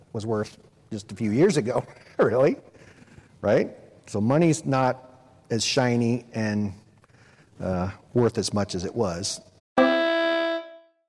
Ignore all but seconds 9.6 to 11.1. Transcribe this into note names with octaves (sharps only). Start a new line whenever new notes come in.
C4 E4 C5 D6